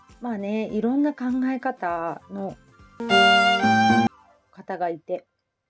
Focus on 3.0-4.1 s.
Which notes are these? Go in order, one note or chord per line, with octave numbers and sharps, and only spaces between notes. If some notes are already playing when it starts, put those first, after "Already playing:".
Already playing: A#3
G3 F5
A2 G5
A#2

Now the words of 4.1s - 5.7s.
方がいて。